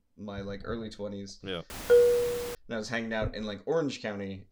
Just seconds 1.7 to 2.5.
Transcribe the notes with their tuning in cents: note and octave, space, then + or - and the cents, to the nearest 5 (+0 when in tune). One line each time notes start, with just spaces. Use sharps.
B4 -40